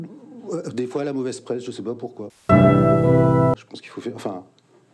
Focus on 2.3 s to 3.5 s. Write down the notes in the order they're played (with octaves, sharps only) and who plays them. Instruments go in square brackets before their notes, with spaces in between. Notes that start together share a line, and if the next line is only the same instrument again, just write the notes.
[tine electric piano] C2 A2 E3 [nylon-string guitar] G3 A3 D4 [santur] E5
[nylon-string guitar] C3 [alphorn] B4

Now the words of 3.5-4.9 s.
Je pense qu'il faut faire. Enfin,